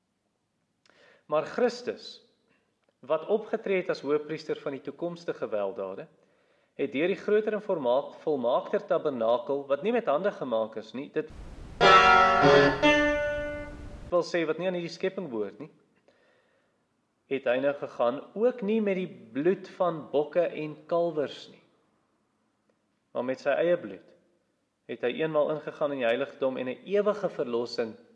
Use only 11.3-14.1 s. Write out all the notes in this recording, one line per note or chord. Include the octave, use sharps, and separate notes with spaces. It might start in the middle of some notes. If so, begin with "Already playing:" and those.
F#3 G3 A#3
F2 C#3
D4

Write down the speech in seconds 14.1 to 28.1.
wil sê wat nie aan hierdie skepping behoort nie het hy nou gegaan ook nie met die bloed van bokke en kalwers nie maar met sy eie bloed het hy eenmaal ingegaan in die heiligdom en 'n ewige verlossing